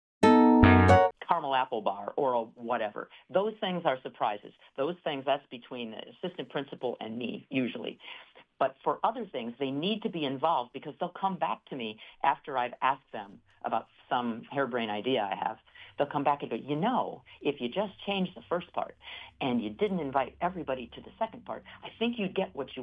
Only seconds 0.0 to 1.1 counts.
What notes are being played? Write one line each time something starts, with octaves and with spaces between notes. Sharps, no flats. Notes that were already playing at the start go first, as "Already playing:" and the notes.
B3 D#4 A4
F#2
A#4 C#5 F#5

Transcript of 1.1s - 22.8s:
caramel apple bar or a whatever. Those things are surprises. Those things, that's between the assistant principal and me, usually. But for other things, they need to be involved because they'll come back to me after I've asked them about some harebrained idea I have. They'll come back and go, you know, if you just changed the first part and you didn't invite everybody to the second part, I think you'd get what you